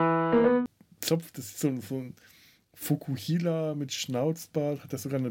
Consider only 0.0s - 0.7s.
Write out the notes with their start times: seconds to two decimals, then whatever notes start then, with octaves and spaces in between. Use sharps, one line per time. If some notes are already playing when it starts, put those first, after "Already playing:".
Already playing: E3
0.32 A#3
0.44 B3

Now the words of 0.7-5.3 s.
Zopf, das ist so, so ein Fukuhila mit Schnauzbart, hat er sogar eine